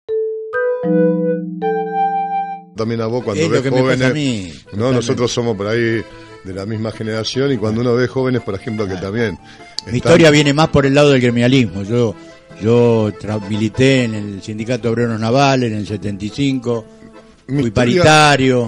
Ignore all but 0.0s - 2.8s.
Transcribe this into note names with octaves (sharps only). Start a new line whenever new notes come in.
A4
B4 D#6 G6
F3 G3 D#4
A4 G5
G5